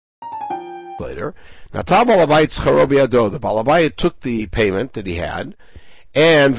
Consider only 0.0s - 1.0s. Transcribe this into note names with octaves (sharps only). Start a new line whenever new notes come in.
A#5
A5
G#5
F3 G5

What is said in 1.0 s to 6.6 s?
later, the Balabayit took the payment that he had, and